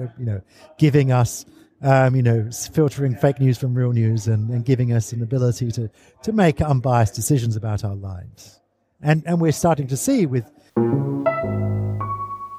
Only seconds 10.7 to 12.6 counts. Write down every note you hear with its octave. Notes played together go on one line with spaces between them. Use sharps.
A#2
C#3
E5
G#1
C#6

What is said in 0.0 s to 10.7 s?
you know, giving us, um, you know, filtering fake news from real news and, and giving us an ability to, to make unbiased decisions about our lives. And, and we're starting to see with,